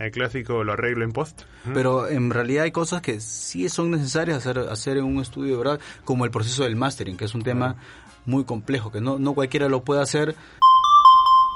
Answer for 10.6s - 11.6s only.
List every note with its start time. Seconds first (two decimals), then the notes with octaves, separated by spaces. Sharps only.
10.62 C6
10.84 D6
11.05 C6
11.26 C6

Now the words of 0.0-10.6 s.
El clásico lo arreglo en post. Pero en realidad hay cosas que sí son necesarias hacer, hacer en un estudio de verdad, como el proceso del mastering, que es un tema muy complejo, que no, no cualquiera lo puede hacer